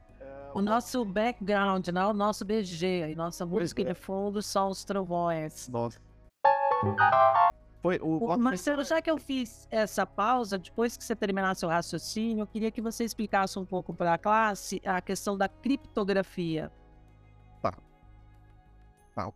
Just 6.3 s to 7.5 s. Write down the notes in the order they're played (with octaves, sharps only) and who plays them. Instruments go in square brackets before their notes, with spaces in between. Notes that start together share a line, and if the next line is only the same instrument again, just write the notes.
[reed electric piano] C#5 G#5 A5
B4 A5 C#6
G#2 G4
G5 G#5 A#5 D#6 F#6 G6
E5 G5 C6 D6
F5 A5 A#5 C6 C#6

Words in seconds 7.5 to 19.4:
Foi o... o Marcelo, já que eu fiz essa pausa, depois que você terminar seu raciocínio, eu queria que você explicasse um pouco para a classe a questão da criptografia. Tá. Tá.